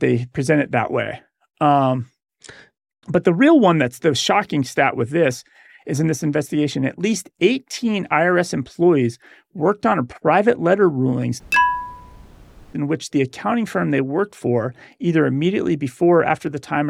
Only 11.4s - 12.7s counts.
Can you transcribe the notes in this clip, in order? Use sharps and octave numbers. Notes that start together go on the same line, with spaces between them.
B5 G#6 E7